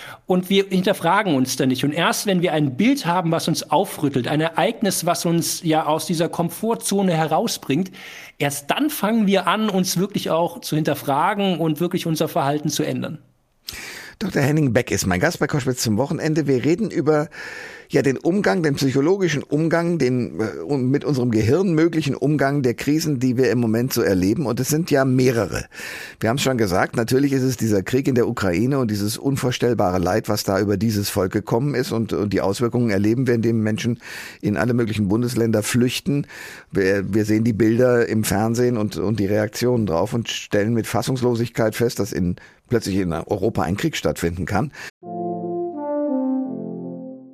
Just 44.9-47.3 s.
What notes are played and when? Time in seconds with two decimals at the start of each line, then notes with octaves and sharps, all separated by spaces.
45.03 A2 F3 F4
45.38 F4
45.73 D4
46.09 C4
46.44 C3 F3 A3
46.79 C4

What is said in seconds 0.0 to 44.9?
Und wir hinterfragen uns da nicht. Und erst wenn wir ein Bild haben, was uns aufrüttelt, ein Ereignis, was uns ja aus dieser Komfortzone herausbringt, erst dann fangen wir an, uns wirklich auch zu hinterfragen und wirklich unser Verhalten zu ändern. Dr. Henning Beck ist mein Gast bei Koschwitz zum Wochenende. Wir reden über ja den Umgang, den psychologischen Umgang, den äh, mit unserem Gehirn möglichen Umgang der Krisen, die wir im Moment so erleben. Und es sind ja mehrere. Wir haben es schon gesagt, natürlich ist es dieser Krieg in der Ukraine und dieses unvorstellbare Leid, was da über dieses Volk gekommen ist und, und die Auswirkungen erleben wir, indem Menschen in alle möglichen Bundesländer flüchten. Wir, wir sehen die Bilder im Fernsehen und, und die Reaktionen drauf und stellen mit Fassungslosigkeit fest, dass in plötzlich in Europa ein Krieg stattfinden kann.